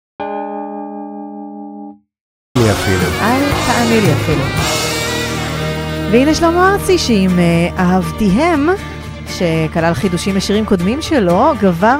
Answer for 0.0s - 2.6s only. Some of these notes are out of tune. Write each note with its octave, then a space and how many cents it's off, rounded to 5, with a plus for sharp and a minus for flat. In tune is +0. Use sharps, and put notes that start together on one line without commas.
G#3 +0 D4 +0 G#5 -45